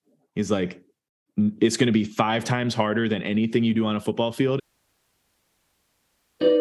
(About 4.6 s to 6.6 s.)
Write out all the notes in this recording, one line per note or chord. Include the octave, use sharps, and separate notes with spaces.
D#4 B4 D5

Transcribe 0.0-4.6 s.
He's like, it's going to be five times harder than anything you do on a football field,